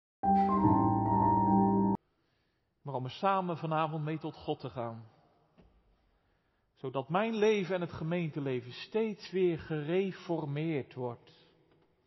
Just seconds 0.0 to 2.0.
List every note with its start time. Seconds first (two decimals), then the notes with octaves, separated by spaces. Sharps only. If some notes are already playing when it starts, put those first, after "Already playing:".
0.23 G3 G5
0.49 C6
0.57 A#5
0.64 A1 A5
1.06 G3 A#5
1.13 A5
1.22 A#5
1.46 G3 G5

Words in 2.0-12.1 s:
Maar om er samen vanavond mee tot God te gaan. Zodat mijn leven en het gemeenteleven steeds weer gereformeerd wordt.